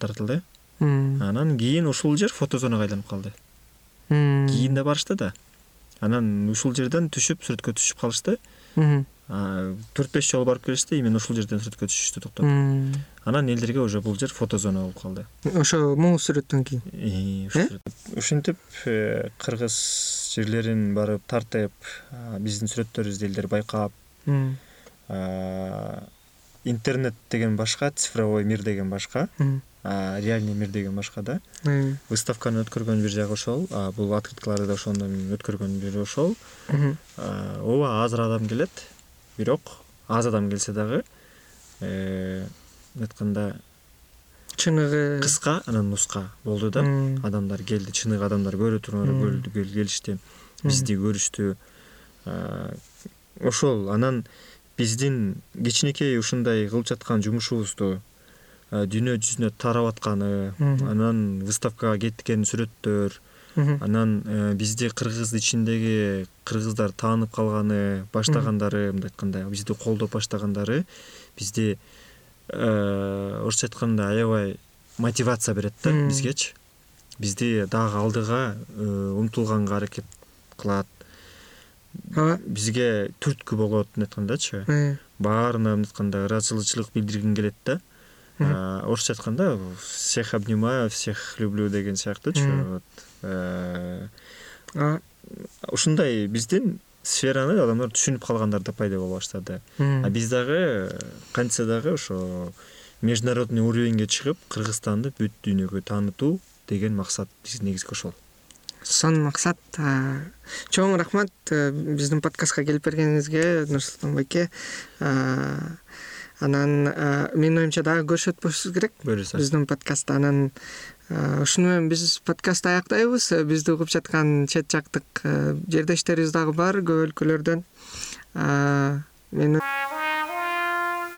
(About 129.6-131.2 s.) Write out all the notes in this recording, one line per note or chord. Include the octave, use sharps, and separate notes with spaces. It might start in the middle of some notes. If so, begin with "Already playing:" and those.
Already playing: C#4
D#4
F4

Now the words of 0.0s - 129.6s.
тартылды. Анан кийин ушул жер фотозонага айланып калды. Кийин да барышты да анан ушул жерден түшүп сүрөткө түшүп калышты. Төрт беш жолу барып келишти именно ушул жерден сүрөткө түшүштү токтоп. Анан элдерге уже бул жер фотозона болуп калды. Ошо могу сүрөттөн кийин? Э, ушинтип э, кыргыз жерлерин барып тартып биздин сүрөттөрүбүздү элдер байкап интернет деген башка цифровой мир деген башка реальный мир деген башка да. Выставканы өткөргөн бир жагы ошол. Бул открыткаларды да ошондон өткөргөн бири ошол. Ооба азыр адам келет. Бирок аз адам келсе дагы э, айтканда чыныгы кыска анан нуска болду да. Адамдар келди чыныгы адамдар көрө турган келишти. Бизди көрүштү. Ошол анан биздин кичинекей ушундай кылып жаткан жумушубузду дүйнө жүзүнө тарап атканы анан выставкага кеткен сүрөттөр анан э, бизди кыргыз ичиндеги кыргыздар таанып калганы баштагандары мындай айтканда бизди колдоп баштагандары бизди э, орусча айтканда аябай мотивация берет да бизгечи. Бизди дагы алдыга э, умтулганга аракет кылат. Ооба бизге түрткү болот мындай айткандачы? Баарына мындай айтканда ыраазычылык билдиргим келет да орусча айтканда всех обнимаю всех люблю деген сыяктуучу ушундай биздин сфераны адамдар түшүнүп калгандар да пайда боло баштады. А биз дагы кантсе дагы ошо международный уровеньге чыгып кыргызстанды бүт дүйнөгө таанытуу деген максат биздин негизги ошол. Сонун максат чоң рахмат э, биздин подкастка келип бергениңизге нурсултан байке анан менин оюмча дагы көрүшөт болушубуз керек. Буюрса биздин подкастта анан ушуну менен биз подкастты аяктайбыз. Бизди угуп жаткан чет жактык жердештерибиз дагы бар көп өлкөлөрдөн. Менин